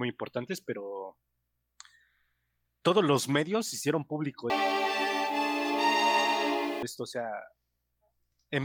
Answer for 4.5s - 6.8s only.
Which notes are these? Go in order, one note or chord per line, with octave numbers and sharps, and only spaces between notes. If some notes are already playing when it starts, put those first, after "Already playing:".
Already playing: A3 D4 G4
A5
A3 D4 F4 G#4 A5
A#5